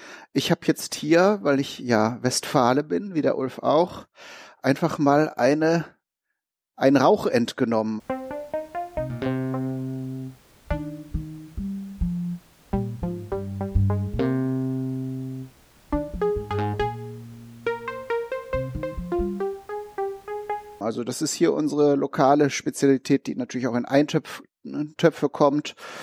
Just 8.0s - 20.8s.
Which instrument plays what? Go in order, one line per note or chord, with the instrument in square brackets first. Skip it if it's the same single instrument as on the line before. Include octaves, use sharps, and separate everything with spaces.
[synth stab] C4
D4
D#4
F4
[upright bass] C3 [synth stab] D#4
[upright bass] A#2
[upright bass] C3 [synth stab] C4
[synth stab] C4
[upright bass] D#3 [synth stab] D4
[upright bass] D#3
G3
F3
[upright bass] A#2 [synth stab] G3
[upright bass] G#2 [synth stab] F3
[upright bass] G2 [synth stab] G3
[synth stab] G3
[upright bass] G2
[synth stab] G#3
[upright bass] A#2
[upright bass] C3 [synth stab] A#3
[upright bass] D#3 [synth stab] D4
[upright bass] F3
[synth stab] G#4
[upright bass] G#2
[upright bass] G2 [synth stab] G#4
[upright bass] G#2
[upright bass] A#2 [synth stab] G#4
[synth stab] A#4
C5
A#4
C5
[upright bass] C3 [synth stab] C5
[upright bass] D#3
[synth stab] C5
[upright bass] F3
[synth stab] F4
[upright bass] G3
[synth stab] G4
G#4
G4
G#4
G#4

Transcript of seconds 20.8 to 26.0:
Also das ist hier unsere lokale Spezialität, die natürlich auch in Eintöpf, Töpfe kommt